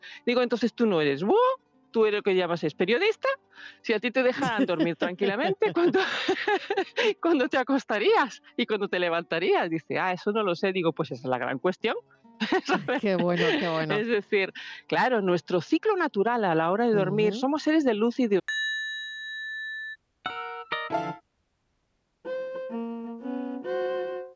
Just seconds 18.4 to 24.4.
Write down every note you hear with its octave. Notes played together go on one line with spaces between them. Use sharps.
A6
A#4 F#5 E6
A#4 D5 D#5
D3 E3 F3 E4 A4 F5
C5
A#3
B3 C#4
F#4 C5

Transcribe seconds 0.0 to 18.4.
Digo, entonces tú no eres búho tú eres lo que llamas es periodista, si a ti te dejaran dormir tranquilamente, ¿cuándo, cuando te acostarías y cuando te levantarías? Dice, ah, eso no lo sé. Digo, pues esa es la gran cuestión. Qué bueno, qué bueno. Es decir, claro, nuestro ciclo natural a la hora de dormir, somos seres de luz y de